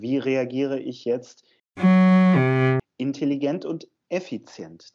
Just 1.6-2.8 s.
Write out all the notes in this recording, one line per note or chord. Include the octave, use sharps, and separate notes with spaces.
F#3
C3